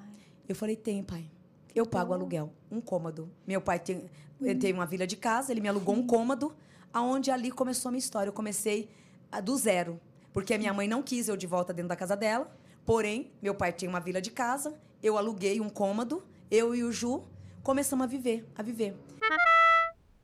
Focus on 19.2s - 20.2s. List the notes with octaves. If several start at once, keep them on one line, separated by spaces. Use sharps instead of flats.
A4
D#4
F5
E5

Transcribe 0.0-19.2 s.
Eu falei, tem, pai. Eu pago o aluguel, um cômodo. Meu pai tem, ele tem uma vila de casa, ele me alugou um cômodo, aonde ali começou a minha história. Eu comecei ah, do zero, porque a minha mãe não quis eu de volta dentro da casa dela. Porém, meu pai tinha uma vila de casa, eu aluguei um cômodo, eu e o Ju começamos a viver, a viver.